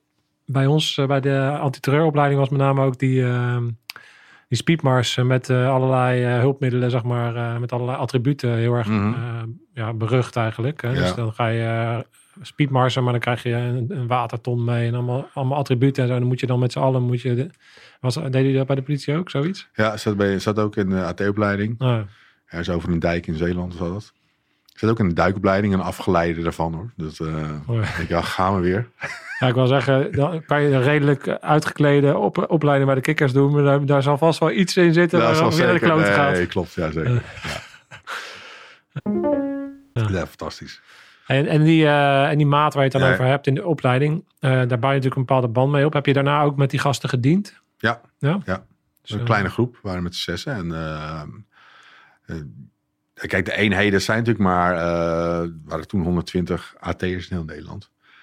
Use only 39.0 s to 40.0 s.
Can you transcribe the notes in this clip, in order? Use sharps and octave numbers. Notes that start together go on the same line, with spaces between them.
G#3
F4
D4
C#4